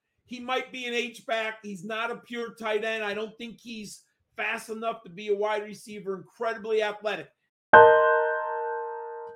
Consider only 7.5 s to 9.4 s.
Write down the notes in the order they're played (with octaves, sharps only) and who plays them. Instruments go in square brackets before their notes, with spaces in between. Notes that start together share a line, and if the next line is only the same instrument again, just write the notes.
[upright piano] A#4 D#5 A5 C6 F#6 G6